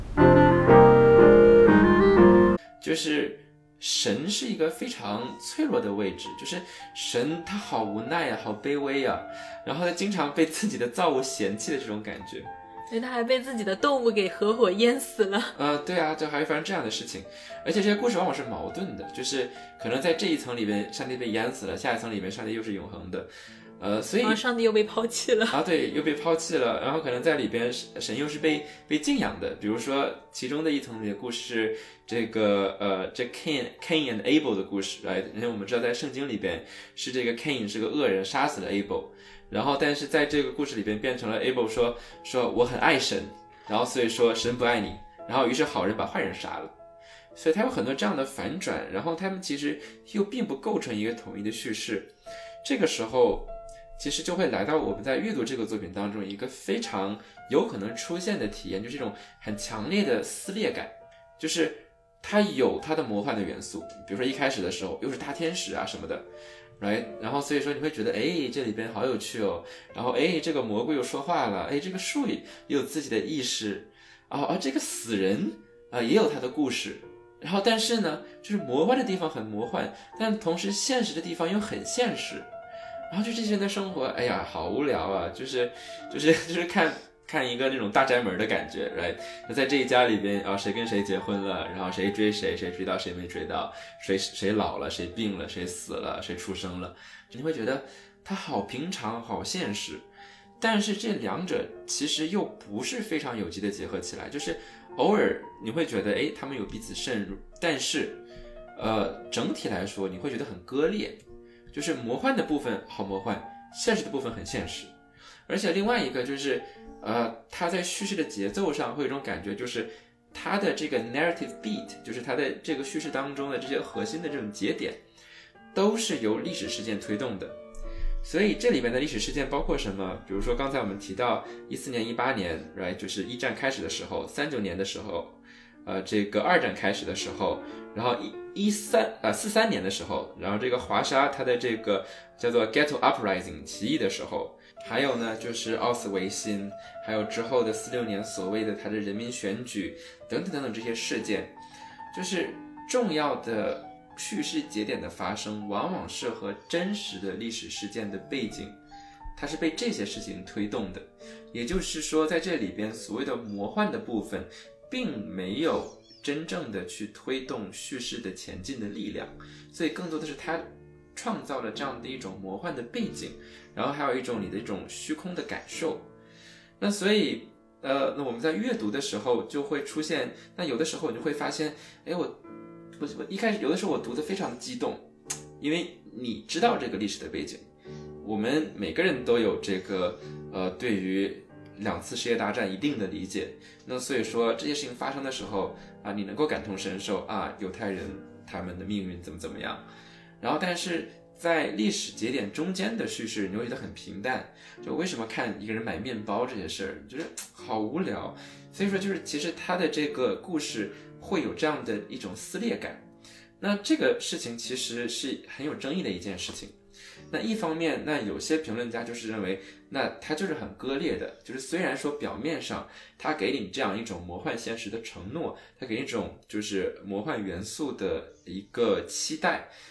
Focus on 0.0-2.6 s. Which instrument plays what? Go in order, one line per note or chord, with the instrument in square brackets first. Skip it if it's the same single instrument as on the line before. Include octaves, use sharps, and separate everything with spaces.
[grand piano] F2 C3 F3 C4 [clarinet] D4
[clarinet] D4
F4
[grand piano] C3 G3 A#3 D#4 G4 [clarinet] A#4
[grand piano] F3 G#3 D4
[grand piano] G2 D#3 G#3 [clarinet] D#4
[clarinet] F4
G4
[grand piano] G2 F3 A#3 [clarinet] F4
[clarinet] F4